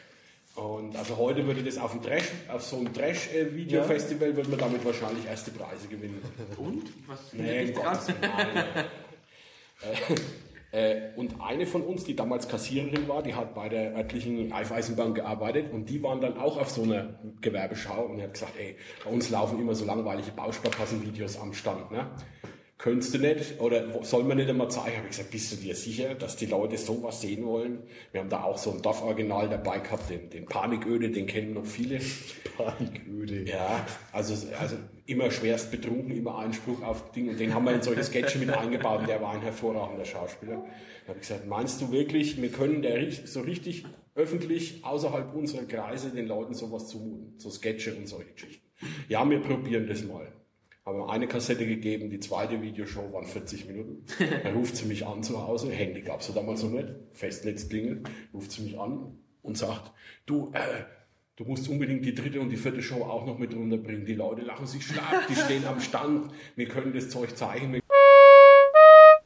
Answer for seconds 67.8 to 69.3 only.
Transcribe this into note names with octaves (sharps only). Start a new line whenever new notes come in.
C#5
D#5